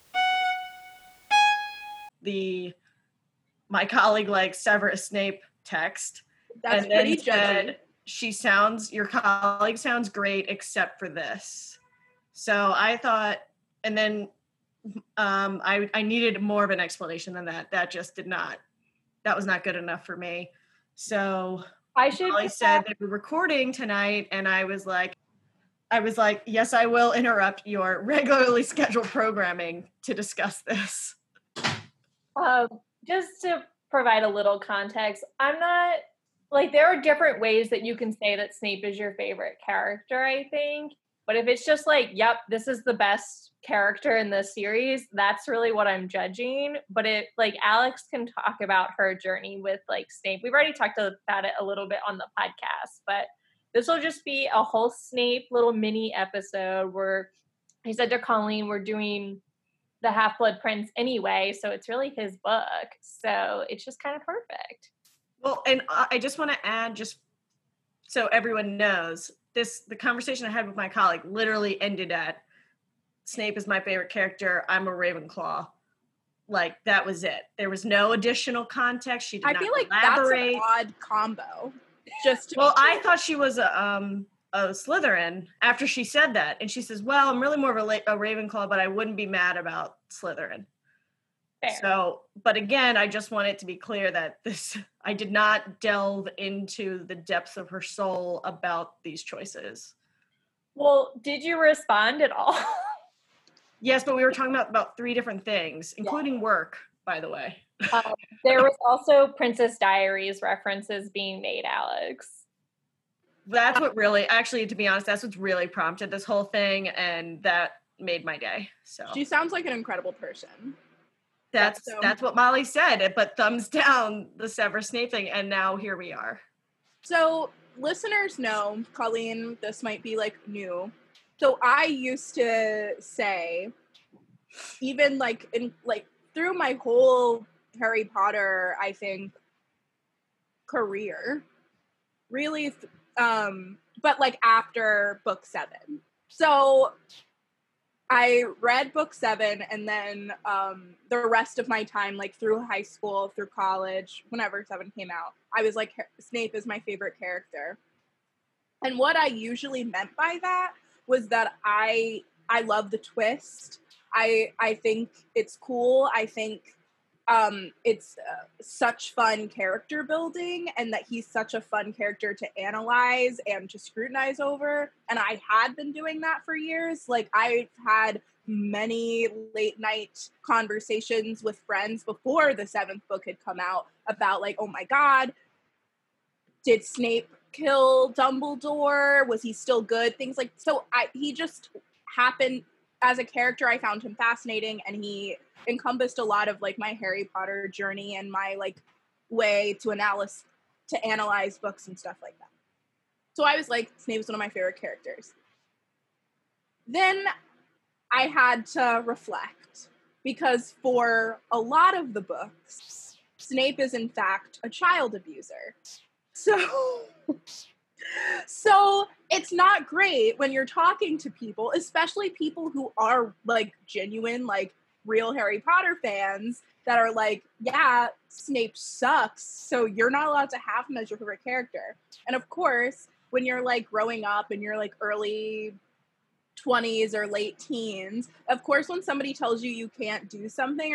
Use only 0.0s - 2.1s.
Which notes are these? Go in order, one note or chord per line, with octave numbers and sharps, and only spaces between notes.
F#5
G#5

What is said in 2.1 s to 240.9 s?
the my colleague like Severus Snape text That's and then pretty judgy. said she sounds your colleague sounds great except for this. So I thought, and then um, I I needed more of an explanation than that. That just did not. That was not good enough for me. So I should Molly said that- they were recording tonight, and I was like, I was like, yes, I will interrupt your regularly scheduled programming to discuss this. Um, just to provide a little context, I'm not like there are different ways that you can say that Snape is your favorite character, I think. But if it's just like, yep, this is the best character in the series, that's really what I'm judging. But it like Alex can talk about her journey with like Snape. We've already talked about it a little bit on the podcast, but this will just be a whole Snape little mini episode where he said to Colleen, we're doing the Half Blood Prince anyway, so it's really his book. So it's just kind of perfect. Well, and I I just want to add, just so everyone knows, this the conversation I had with my colleague literally ended at Snape is my favorite character. I'm a Ravenclaw. Like that was it. There was no additional context. She did I not feel like elaborate. that's an odd combo. Just Well, I thought she was a um a Slytherin after she said that, and she says, "Well, I'm really more of a, La- a Ravenclaw, but I wouldn't be mad about Slytherin." Fair. So, but again, I just want it to be clear that this I did not delve into the depths of her soul about these choices. well, did you respond at all? Yes, but we were talking about about three different things, including work, by the way. Um, there was also Princess Diaries references being made, Alex. That's what really, actually, to be honest, that's what's really prompted this whole thing, and that made my day. So she sounds like an incredible person. That's so- that's what Molly said, but thumbs down the Severus Snape thing, and now here we are. So, listeners know, Colleen, this might be like new. So, I used to say, even like in like through my whole Harry Potter, I think career, really, um, but like after book seven. So, I read book seven, and then um, the rest of my time, like through high school, through college, whenever seven came out, I was like, Snape is my favorite character. And what I usually meant by that was that I I love the twist. I I think it's cool. I think um, it's uh, such fun character building, and that he's such a fun character to analyze and to scrutinize over. And I had been doing that for years. Like I've had many late night conversations with friends before the seventh book had come out about like, oh my god, did Snape kill Dumbledore? Was he still good? Things like so. I he just happened as a character. I found him fascinating, and he encompassed a lot of like my Harry Potter journey and my like way to analyze to analyze books and stuff like that. So I was like, Snape is one of my favorite characters. Then I had to reflect because for a lot of the books, Snape is in fact a child abuser. So so it's not great when you're talking to people, especially people who are like genuine, like real Harry Potter fans that are like, yeah, Snape sucks, so you're not allowed to as your favorite character. And of course, when you're like growing up and you're like early 20s or late teens, of course, when somebody tells you you can't do something